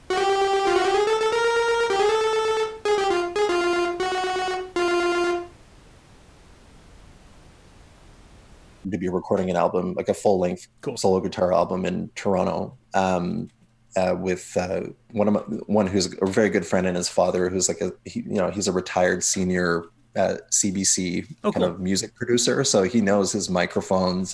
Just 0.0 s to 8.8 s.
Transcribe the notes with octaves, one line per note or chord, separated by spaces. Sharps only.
F#4
G4
F4
F#4
G4
G#4
A4
A4
A#4
G4
G#4
A4
G#4
G4
F4
G#4
F4
F#4
F4